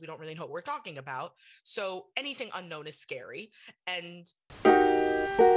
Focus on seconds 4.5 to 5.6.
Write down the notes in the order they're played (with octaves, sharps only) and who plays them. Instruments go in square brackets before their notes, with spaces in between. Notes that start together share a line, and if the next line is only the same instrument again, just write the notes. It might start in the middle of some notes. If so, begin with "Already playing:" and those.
[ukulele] D#4 F#4 A#4 [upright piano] G4
[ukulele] F#4 A#4